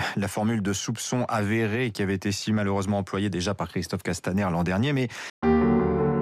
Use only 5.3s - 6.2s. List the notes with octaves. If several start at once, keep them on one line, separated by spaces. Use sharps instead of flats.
D#2 G4
D3 F#3
D#2
D3 F#3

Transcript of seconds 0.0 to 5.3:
la formule de soupçon avéré qui avait été si malheureusement employée déjà par Christophe Castaner l'an dernier. Mais